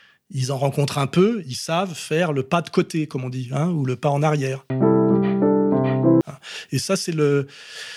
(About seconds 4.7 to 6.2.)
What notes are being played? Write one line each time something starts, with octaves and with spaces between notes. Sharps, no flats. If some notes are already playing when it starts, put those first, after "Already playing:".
Already playing: C3
G3 E4 A4
G3
D4 A4 D5
C3
E3 C4 E4